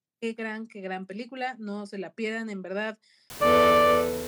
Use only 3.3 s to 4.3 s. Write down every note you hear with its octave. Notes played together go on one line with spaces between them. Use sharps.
E2 A4 B4 D5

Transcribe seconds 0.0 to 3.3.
qué gran, qué gran película. No se la pierdan, en verdad.